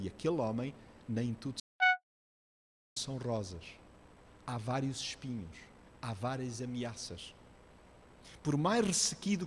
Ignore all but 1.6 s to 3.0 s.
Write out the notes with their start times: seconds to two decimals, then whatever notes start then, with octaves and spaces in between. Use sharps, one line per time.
1.81 F#5